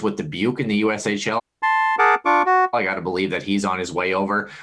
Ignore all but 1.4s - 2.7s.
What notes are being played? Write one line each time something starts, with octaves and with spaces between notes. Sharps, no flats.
A5 C6
G#4 A#4 F#5 A5 D6
D4 F4 C#6 D6
F#4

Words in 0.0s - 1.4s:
with Dubuque in the USHL.